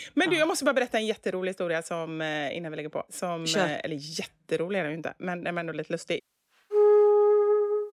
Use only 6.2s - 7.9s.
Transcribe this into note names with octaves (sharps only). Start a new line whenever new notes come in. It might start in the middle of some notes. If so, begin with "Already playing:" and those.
G#4